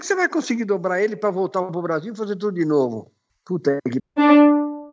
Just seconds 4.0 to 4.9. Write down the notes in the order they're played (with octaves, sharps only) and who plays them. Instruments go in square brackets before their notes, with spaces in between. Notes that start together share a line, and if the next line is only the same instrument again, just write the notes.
[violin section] D4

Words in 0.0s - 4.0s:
é que você vai conseguir dobrar ele para voltar para o Brasil e fazer tudo de novo? Puta que